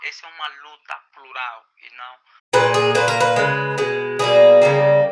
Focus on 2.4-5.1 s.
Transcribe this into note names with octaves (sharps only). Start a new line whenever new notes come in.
A#2 G#3 B4
G#4
A#2 A#3 B4
A#4
B4
C#3 G#3
B2 G#3
B2 G3 A#3 G#4
C#3 G3 A#3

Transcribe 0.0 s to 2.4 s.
Essa é uma luta plural e não